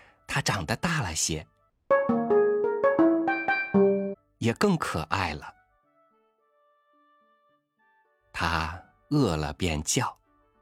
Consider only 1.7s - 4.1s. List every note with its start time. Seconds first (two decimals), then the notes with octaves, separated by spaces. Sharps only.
1.91 C#5
2.09 A#3
2.30 G#4
2.64 A#4
2.84 C#5
2.99 E4
3.28 G5
3.48 G5
3.74 G3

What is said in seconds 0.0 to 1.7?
它长得大了些，